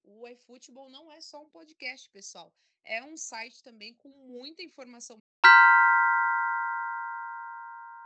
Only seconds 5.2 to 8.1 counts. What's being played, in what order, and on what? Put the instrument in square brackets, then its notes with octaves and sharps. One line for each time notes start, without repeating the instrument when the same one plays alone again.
[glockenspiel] A#5 C6 F6 G6 B6